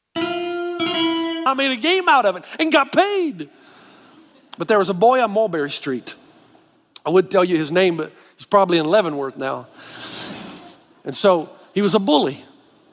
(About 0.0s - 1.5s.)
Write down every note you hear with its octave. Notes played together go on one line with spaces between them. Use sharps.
E4
F4
E4
F4
E4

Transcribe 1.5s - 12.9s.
I made a game out of it and got paid. But there was a boy on Mulberry Street. I wouldn't tell you his name, but he's probably in Leavenworth now. And so he was a bully.